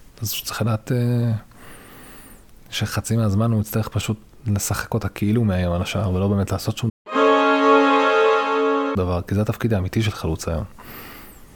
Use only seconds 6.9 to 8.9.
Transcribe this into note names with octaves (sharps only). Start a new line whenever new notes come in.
C#4 A4 C5 C#5 D#5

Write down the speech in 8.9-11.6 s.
דבר, כי זה התפקיד האמיתי של חלוץ היום.